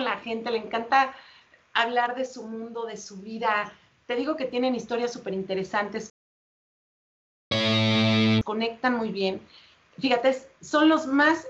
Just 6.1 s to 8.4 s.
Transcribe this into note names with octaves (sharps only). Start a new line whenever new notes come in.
A2 C#5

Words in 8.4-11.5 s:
conectan muy bien. Fíjate, son los más